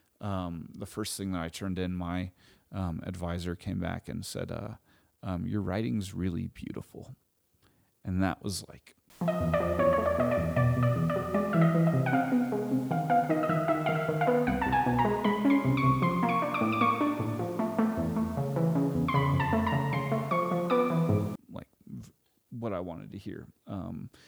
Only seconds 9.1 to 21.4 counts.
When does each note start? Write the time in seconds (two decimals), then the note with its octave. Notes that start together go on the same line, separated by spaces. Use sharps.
9.21 F3
9.28 D#5
9.40 E2
9.54 D5
9.60 F3
9.79 E2 C#5
9.93 C#5
9.98 A3
10.06 D5
10.18 B2 D#5
10.31 D5
10.37 E2
10.56 B2 D5
10.76 B2
10.83 D5
10.96 E2
11.10 D5
11.16 F#3
11.34 G#3 D5
11.53 E3 E5
11.61 D#5
11.75 E3
11.87 D#5
11.93 C3
12.06 F#5
12.13 C3 F5
12.32 B3
12.52 G#3
12.71 C3
12.91 D#3 F5
13.10 B3 F5
13.29 D#3 D#5
13.43 D#5
13.49 D#3 E5
13.68 D#3 E5
13.86 D#3 F5
13.95 E5
14.08 D#3
14.21 F5
14.27 B3
14.47 C2 F#5
14.62 C2 A5
14.73 G#5
14.86 B2
14.99 A#5
15.05 G#3
15.24 G#3 B5
15.45 C#4
15.50 C6
15.64 C2
15.77 C#6
15.83 C2
16.02 F3 C6
16.23 A#3
16.29 C#6
16.42 D4
16.54 D6
16.61 A2
16.72 D6
16.81 A#3 C#6
17.01 D4
17.19 A2
17.39 F3
17.59 A3
17.79 A3
17.97 E2
18.16 A3
18.37 C#3
18.56 E3
18.75 C#3
18.95 E2
19.08 C6
19.14 C#3 B5
19.33 F2
19.40 A5
19.53 A3
19.67 A#5
19.72 C#3
19.93 C#3 C6
20.12 A3
20.31 F3 C#6
20.51 F3
20.70 B3 D6
20.90 E3
21.09 G#2